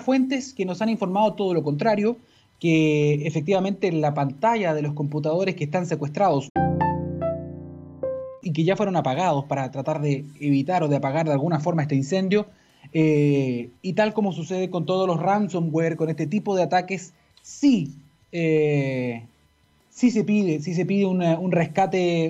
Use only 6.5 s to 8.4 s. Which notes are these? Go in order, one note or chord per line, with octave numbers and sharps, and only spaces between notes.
F2 D3 F3 C4 G5
A5
E5
C5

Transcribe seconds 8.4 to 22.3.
y que ya fueron apagados para tratar de evitar o de apagar de alguna forma este incendio, eh, y tal como sucede con todos los ransomware, con este tipo de ataques, sí eh, sí se pide, sí se pide un, rescate,